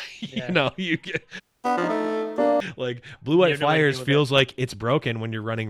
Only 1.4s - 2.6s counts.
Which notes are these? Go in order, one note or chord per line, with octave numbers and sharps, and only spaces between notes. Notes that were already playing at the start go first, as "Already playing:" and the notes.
B3 D4
F3
D#4
A3
A#3 D4